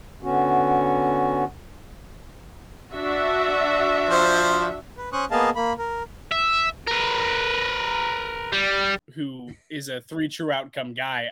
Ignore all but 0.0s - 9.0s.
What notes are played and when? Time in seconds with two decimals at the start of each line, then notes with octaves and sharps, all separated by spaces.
0.23 D3 B3 C#4 F#4
2.94 D4 F#4 E5
4.09 F3 C5
4.98 B4
5.13 C#4 C5 C#6 D#6 F#6
5.31 A#3 B3 G#4 D#5 F5 A5
5.55 A#3 B5
5.79 A#4
6.32 E5
6.88 A#4 B4
8.53 G3